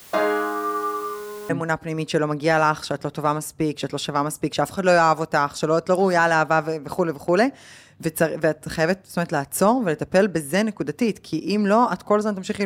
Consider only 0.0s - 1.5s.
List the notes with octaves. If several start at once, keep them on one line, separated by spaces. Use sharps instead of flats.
G#3 D#4 G#4 F5 D6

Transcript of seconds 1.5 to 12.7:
אמונה פנימית שלא מגיע לך, שאת לא טובה מספיק, שאת לא שווה מספיק, שאף אחד לא יאהב אותך, שלא את לא ראויה לאהבה וכולי וכולי. וצר... ואת חייבת, זאת אומרת, לעצור ולטפל בזה נקודתית, כי אם לא, את כל הזמן תמשיכי